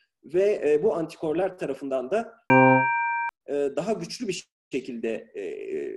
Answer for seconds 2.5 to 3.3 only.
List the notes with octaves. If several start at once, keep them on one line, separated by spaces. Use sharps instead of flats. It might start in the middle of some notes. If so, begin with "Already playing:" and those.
Already playing: C3 A#5 G6 D7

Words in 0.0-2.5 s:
ve e, bu antikorlar tarafından da